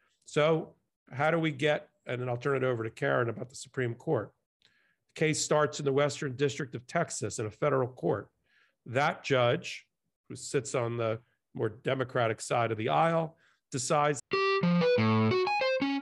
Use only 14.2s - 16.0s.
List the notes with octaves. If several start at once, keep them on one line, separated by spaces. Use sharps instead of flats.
G4
F3
B4
A2
F#4
G#5
C5
C#4